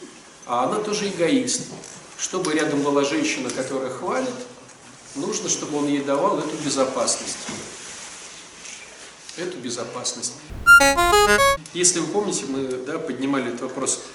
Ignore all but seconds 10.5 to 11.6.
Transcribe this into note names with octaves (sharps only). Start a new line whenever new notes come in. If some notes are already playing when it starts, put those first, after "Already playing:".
F6
C#4
F4
G#4
G#3
C#5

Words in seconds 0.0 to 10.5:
А она тоже эгоист. Чтобы рядом была женщина, которая хвалит, нужно, чтобы он ей давал эту безопасность. Эту безопасность.